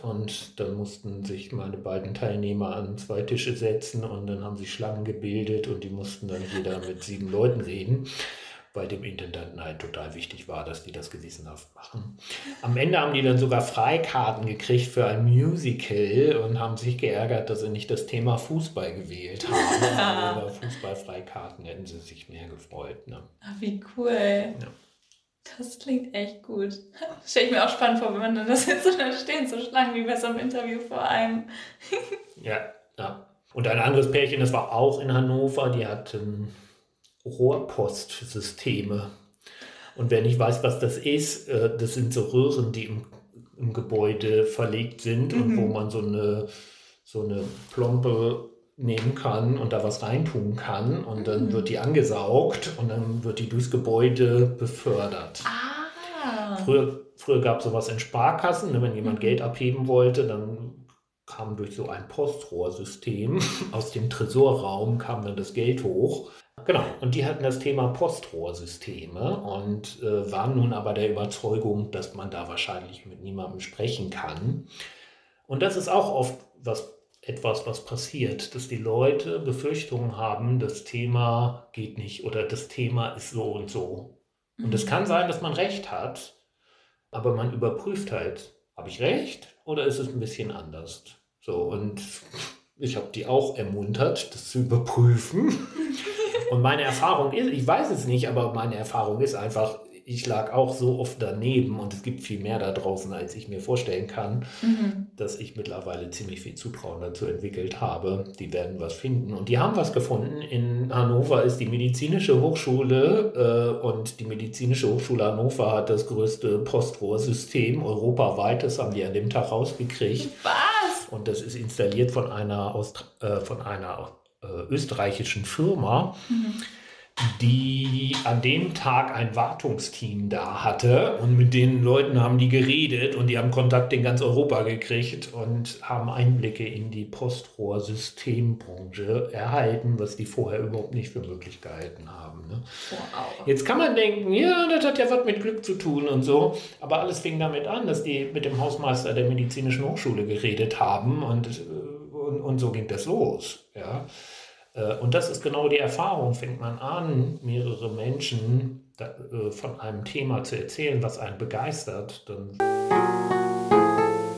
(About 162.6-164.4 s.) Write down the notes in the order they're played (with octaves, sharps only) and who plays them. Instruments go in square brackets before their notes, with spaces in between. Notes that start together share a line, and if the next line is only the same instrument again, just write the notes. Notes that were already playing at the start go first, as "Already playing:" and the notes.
Already playing: [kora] A2 G4
A#2 F#3 G#4
F#4
A2 F3 G#4
A4